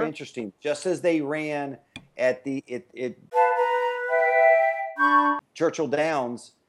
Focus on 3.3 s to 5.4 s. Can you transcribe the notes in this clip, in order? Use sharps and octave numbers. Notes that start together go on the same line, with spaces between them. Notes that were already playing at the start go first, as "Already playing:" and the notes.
B4 F5 A5
B4 A#5
E5 G5
D4 B5 C#6 G6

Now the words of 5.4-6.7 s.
Churchill Downs